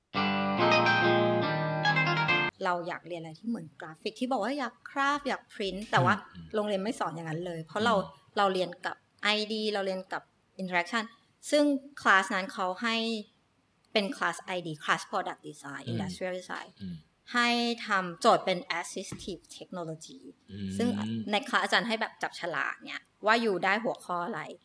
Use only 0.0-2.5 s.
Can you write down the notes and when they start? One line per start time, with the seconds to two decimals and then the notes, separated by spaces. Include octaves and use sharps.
0.15 G2 D3 G3 D4
0.58 A#2 F3 G#3 C4 D#4
0.72 D#5
0.86 G5
1.00 A#2 F3 G#3
1.42 D#3 G3 D4
1.85 D#3 G3 C4 G#5
1.96 C5
2.07 F4
2.17 A#4
2.28 D3 F3 A#3 D4 C5